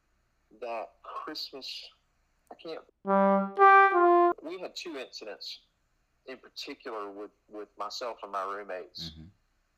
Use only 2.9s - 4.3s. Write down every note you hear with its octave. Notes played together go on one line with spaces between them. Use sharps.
G3
G4
F4